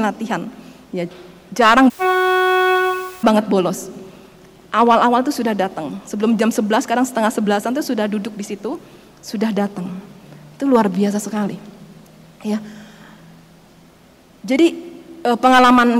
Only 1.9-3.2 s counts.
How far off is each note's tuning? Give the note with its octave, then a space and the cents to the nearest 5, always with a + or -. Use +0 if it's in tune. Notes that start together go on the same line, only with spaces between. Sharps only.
F#4 +0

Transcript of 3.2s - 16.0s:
banget bolos. Awal-awal itu sudah datang. Sebelum jam 11, sekarang setengah sebelasan itu sudah duduk di situ, sudah datang. Itu luar biasa sekali. Ya. Jadi eh, pengalaman